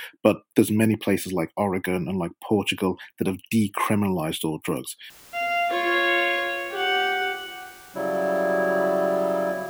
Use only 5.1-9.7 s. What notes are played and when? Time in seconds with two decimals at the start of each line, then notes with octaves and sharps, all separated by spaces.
5.33 F5
5.70 F4 C#5
6.71 G4 F#5
7.95 C#3 F#3 G3 E4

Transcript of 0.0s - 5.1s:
But there's many places like Oregon and like Portugal that have decriminalized all drugs.